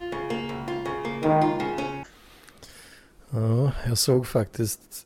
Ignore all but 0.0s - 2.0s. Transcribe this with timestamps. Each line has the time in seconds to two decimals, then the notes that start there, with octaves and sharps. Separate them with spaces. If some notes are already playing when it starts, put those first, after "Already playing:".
Already playing: F4
0.12 C#3
0.30 A#3
0.49 C#2
0.68 F4
0.86 C#3
1.05 A#3
1.23 C#2 D#3
1.42 F4
1.60 C#3
1.78 C#4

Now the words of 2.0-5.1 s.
Ja, jag såg faktiskt